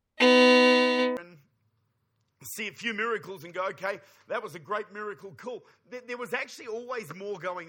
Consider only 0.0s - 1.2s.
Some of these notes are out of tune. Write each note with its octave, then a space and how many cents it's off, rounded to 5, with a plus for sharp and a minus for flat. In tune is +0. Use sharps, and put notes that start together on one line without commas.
B3 +25 D#4 +35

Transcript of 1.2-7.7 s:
and see a few miracles and go, okay, that was a great miracle, cool. There was actually always more going